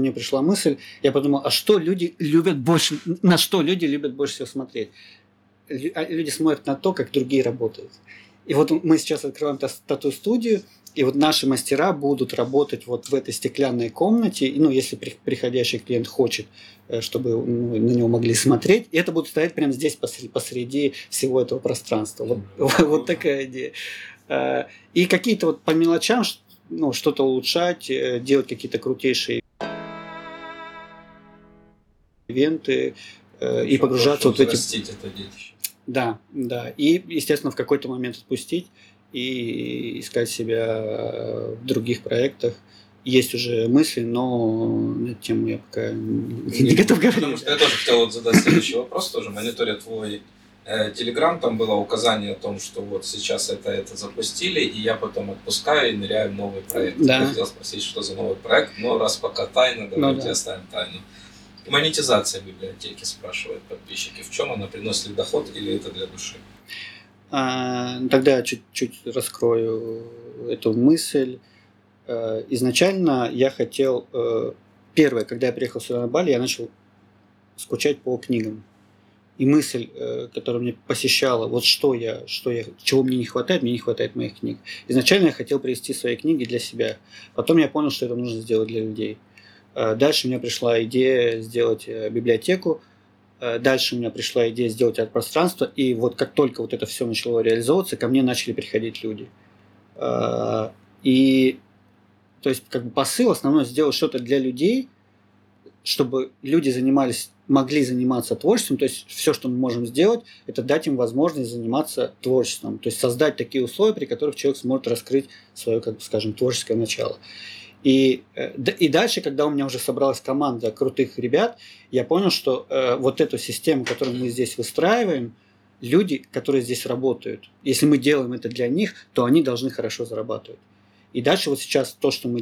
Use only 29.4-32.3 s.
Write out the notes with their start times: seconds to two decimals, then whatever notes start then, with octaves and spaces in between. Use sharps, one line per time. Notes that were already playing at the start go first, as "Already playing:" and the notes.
29.61 E3 G#3 A3 C#4 D#4 E4